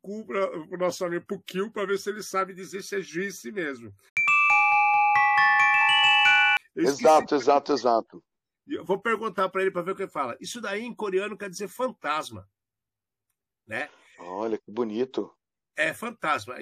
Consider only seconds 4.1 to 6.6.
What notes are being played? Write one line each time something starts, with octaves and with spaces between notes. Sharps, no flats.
D7
D6 E7
G#5 D7
G#5
G#5
C#6 B6
C#6 A6
C#6 D7
E7
A5
F#7
G#5 E7
F#6 D7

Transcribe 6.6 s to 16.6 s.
exato, exato, exato. Eu vou perguntar para ele para ver o que ele fala. Isso daí em coreano quer dizer fantasma. Né? Olha que bonito. É fantasma.